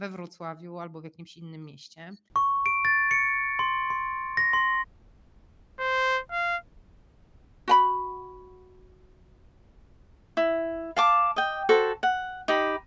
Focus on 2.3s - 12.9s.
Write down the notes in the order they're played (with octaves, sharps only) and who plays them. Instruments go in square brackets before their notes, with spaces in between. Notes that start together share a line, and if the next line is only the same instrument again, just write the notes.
[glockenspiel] C#6
D7
A6
C#7
C6
C6
A#6
C6
[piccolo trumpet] C5
F5
[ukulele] F#4 G5 B5
[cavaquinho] E4
F5 A5 D6
D#5 G5
F#4 A4 C5
F#5
D#4 G4 B5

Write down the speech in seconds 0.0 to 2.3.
we Wrocławiu albo w jakimś innym mieście,